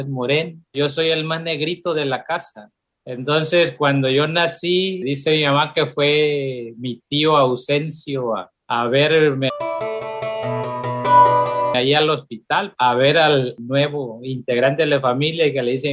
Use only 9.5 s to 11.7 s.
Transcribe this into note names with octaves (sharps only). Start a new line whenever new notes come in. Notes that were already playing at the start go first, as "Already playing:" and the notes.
Already playing: D5
E4
A3
A3
A3
B2
B2
B2
D4 B4
B2
D4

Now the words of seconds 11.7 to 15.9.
ahí al hospital, a ver al nuevo integrante de la familia y que le dice